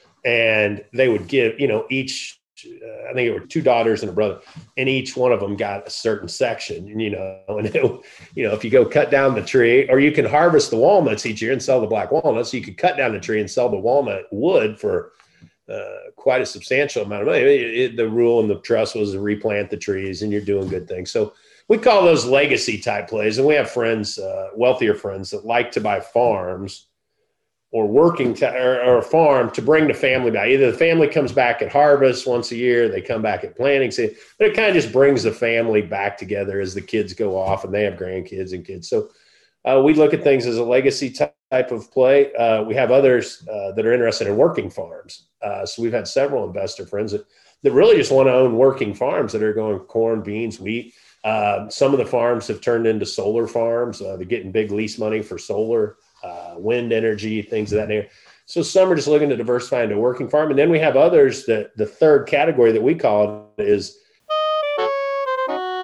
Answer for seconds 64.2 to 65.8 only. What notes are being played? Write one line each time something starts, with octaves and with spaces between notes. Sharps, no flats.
D#5
D5
F#4 A4 C#5
C5
C5
C#4 D#4 F#4